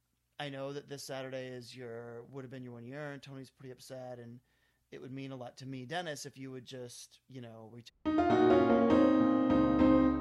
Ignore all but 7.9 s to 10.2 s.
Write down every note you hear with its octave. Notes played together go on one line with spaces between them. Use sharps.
D#4
F4
A#2 D#4 F#4
C#4 F4
A#2
A#3 C#4
A#2 C4 D#4
A#2
C#2 C4 D#4
C#2 C4 D#4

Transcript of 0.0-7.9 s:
I know that this Saturday is your would have been your one year, and Tony's pretty upset, and it would mean a lot to me, Dennis, if you would just you know reach